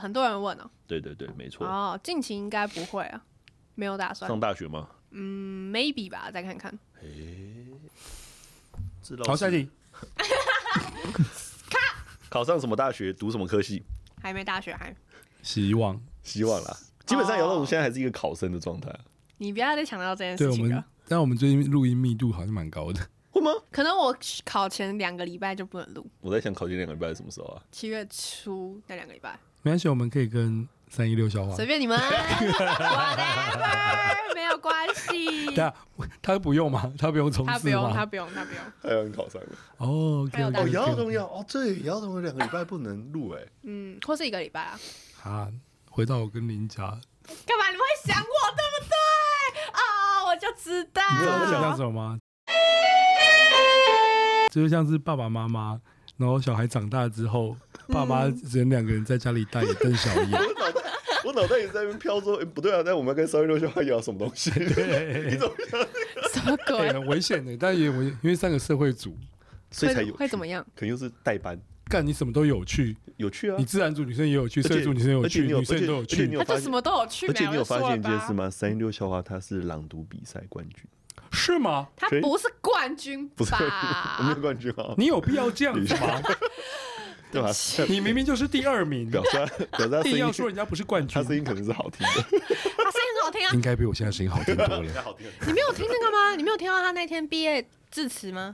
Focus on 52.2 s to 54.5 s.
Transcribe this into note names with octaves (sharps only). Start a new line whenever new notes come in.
E5
F#5
D#5
C5
A4